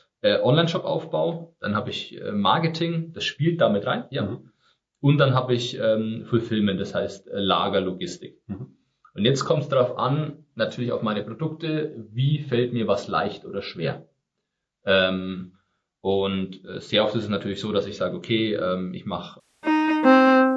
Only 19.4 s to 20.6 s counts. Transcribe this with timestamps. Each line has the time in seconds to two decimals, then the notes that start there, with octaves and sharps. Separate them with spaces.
19.64 D#4
20.04 C4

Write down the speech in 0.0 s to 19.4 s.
äh, Online-Shop-Aufbau, dann habe ich äh, Marketing, das spielt damit rein, ja. Mhm. Und dann habe ich ähm, Fulfillment, das heißt äh, Lagerlogistik. Mhm. Und jetzt kommt es darauf an, natürlich auf meine Produkte, wie fällt mir was leicht oder schwer. Ähm, und äh, sehr oft ist es natürlich so, dass ich sage, okay, ähm, ich mache